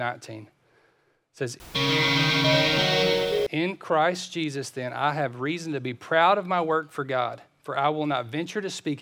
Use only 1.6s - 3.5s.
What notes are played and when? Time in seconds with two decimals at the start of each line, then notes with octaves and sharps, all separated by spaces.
1.75 C#3 A#4
1.89 D#3
2.02 C#3
2.16 D#3
2.30 C#3
2.44 C#3 D#5
2.53 D#3 C#5
2.73 C#5
2.78 F#3
2.92 A#4
3.12 C#5
3.31 G#4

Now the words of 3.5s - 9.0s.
In Christ Jesus, then, I have reason to be proud of my work for God, for I will not venture to speak